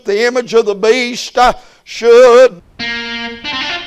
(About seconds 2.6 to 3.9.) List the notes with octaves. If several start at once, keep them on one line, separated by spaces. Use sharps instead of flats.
A#3
D4
C4
D4
F4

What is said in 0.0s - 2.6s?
the image of the beast uh, should